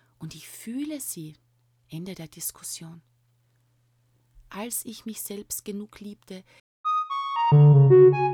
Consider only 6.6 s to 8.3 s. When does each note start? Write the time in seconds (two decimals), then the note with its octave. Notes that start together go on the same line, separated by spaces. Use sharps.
6.84 D#6
7.10 C#6
7.36 A#5
7.52 D3
7.73 C#3
7.90 F#4
8.13 G#5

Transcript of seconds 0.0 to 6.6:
und ich fühle sie. Ende der Diskussion. Als ich mich selbst genug liebte,